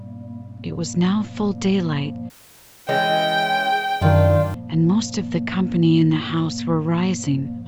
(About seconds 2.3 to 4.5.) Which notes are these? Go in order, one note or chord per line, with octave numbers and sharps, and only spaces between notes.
E3 G#3 C#4 G5
F#2 D#3 D4 F4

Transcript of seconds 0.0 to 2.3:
It was now full daylight,